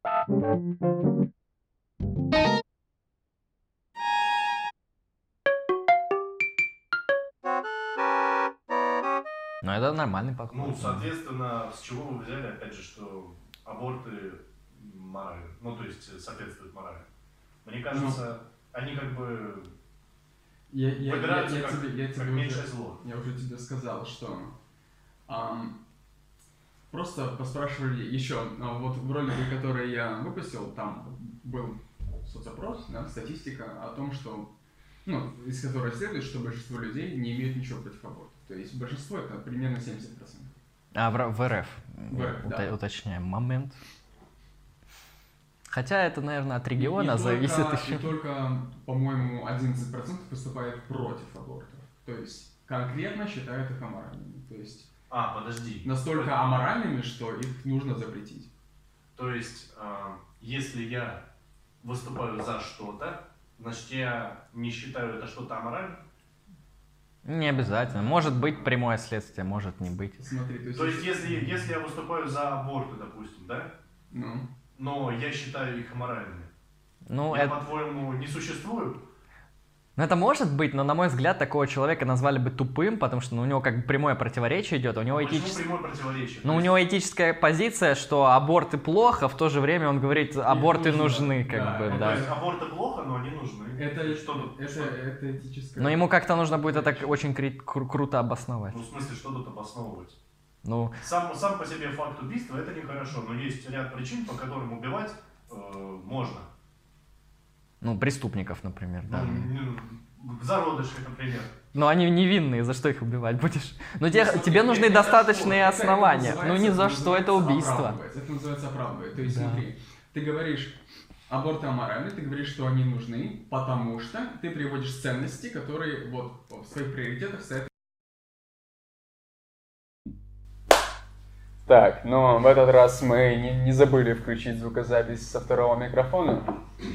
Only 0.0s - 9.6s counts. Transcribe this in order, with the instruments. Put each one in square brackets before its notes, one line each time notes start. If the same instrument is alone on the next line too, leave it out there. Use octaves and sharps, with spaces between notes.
[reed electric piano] E5 F5 A5 D#6 E6
C3 G3 G#3 C#4 G4
G#2 D4 A4 C#5 G5
F3
D3 F3 F4 C5
D3 F#3 G3 A#3 C#4
[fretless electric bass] F#1 G2 [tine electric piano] C#2
[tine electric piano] G2 F3 [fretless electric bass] D3 C4
[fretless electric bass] G1 D#2 [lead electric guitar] D#4 [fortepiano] D#5 A5 [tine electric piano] C#7
[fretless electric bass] C#3 G#3 [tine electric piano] A3 B3 F#4 [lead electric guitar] A#4
[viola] G#5 A#5
[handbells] C#5
F#4
F5
G4
D7
D7
F6
C#5
[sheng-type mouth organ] C4 F#4 C#5
A4 F#6
C#4 G4 A#4 B4 G#5 A5
B3 E4 C#5 D5 A#5
C#4 G4 C#5 D#6
D#5